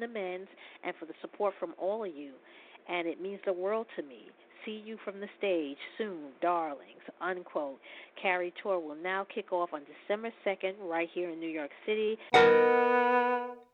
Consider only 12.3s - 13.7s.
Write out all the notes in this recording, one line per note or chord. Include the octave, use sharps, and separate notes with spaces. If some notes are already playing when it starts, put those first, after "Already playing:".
B3 A#4 D#5 F#5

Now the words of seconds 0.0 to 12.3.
the men's and for the support from all of you, and it means the world to me see you from the stage soon, darlings. Unquote. Carey Tour will now kick off on December 2nd right here in New York City.